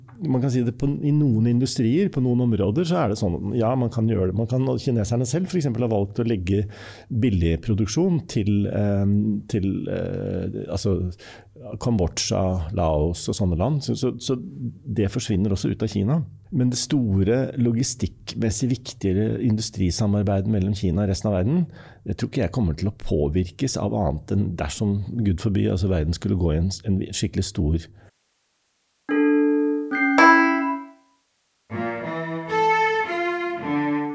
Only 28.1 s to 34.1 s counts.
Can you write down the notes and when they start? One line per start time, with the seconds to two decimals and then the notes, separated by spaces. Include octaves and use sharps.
29.09 D4 A4
29.91 C#4 G6 C7
30.18 E4
31.70 A#2
32.02 E3
32.47 A4
33.05 F4
33.58 D3